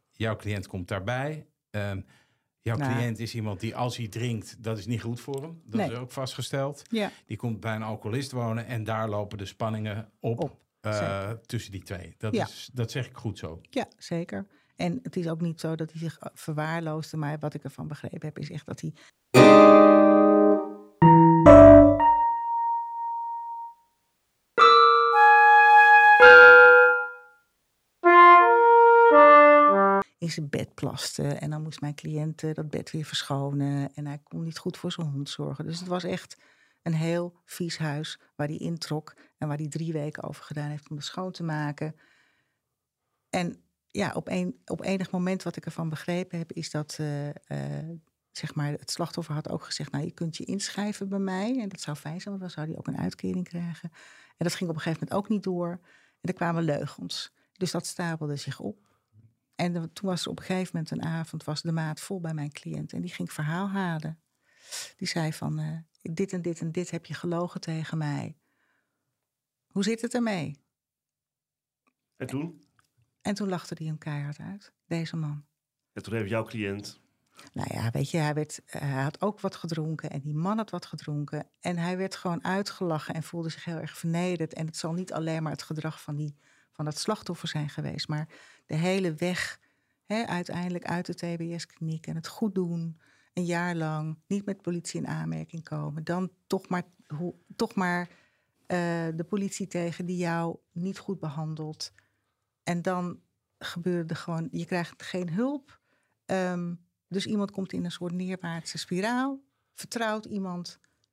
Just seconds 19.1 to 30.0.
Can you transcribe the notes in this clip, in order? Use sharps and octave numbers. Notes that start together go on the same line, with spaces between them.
G#3 D4 D#4 G4 G#4
E3 A#5
G1 D4 C#5 D5 E5 B5
A#5
A#4 D6 E6
G#5
B4 F6 G6
F4
A#4
D4
G3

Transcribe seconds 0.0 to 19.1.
Jouw cliënt komt daarbij. Ehm, jouw Nou. cliënt is iemand die als hij drinkt, dat is niet goed voor hem. Dat Nee. is ook vastgesteld. Ja. Die komt bij een alcoholist wonen en daar lopen de spanningen op, Op, eh, tussen die twee. Dat, Ja. is, dat zeg ik goed zo. Ja, zeker. En het is ook niet zo dat hij zich verwaarloosde. Maar wat ik ervan begrepen heb, is echt dat hij